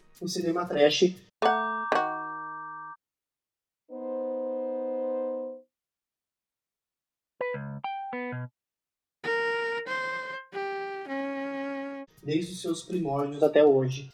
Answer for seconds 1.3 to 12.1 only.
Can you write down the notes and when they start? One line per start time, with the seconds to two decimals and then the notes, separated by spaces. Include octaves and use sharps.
1.42 A3 F#5 A#5 D6 G6
1.92 D#3 F#4
3.91 B3 D#4 C5
7.41 B4
7.54 C#2
7.84 G5
8.13 B3
8.32 B2
9.24 A#4
9.88 C5
10.53 G4
11.08 C#4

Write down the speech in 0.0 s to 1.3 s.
o cinema trash